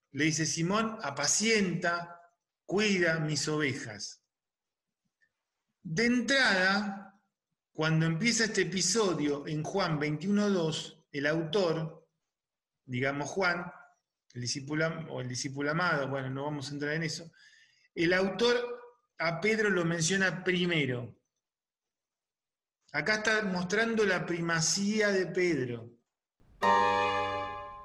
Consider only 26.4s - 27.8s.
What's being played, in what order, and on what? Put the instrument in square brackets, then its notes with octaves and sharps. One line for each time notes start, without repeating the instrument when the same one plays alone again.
[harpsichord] G2 [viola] G#4 D5 [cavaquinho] A#5 [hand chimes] C6